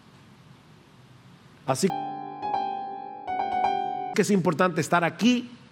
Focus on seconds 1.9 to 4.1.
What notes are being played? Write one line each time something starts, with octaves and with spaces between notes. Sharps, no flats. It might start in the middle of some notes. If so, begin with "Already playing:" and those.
Already playing: D3 G5 G#5
G#5
G5
F#5
G5
F#5
G5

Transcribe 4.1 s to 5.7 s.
que es importante estar aquí